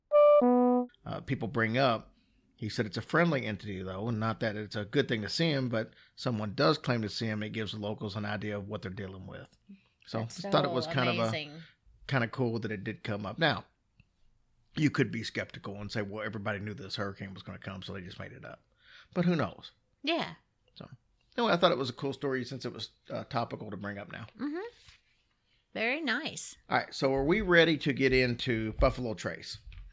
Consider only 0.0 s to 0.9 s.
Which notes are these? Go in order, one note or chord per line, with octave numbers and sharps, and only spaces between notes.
D5
B3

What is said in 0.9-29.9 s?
uh, people bring up. He said it's a friendly entity, though, and not that it's a good thing to see him, but someone does claim to see him. It gives the locals an idea of what they're dealing with. So I just thought it was So kind of a kind of cool that it did come up. Now, you could be skeptical and say, well, everybody knew this hurricane was going to come, so they just made it up. But who knows? Yeah. So no, I thought it was a cool story since it was uh, topical to bring up now. Very nice. All right, so are we ready to get into Buffalo Trace?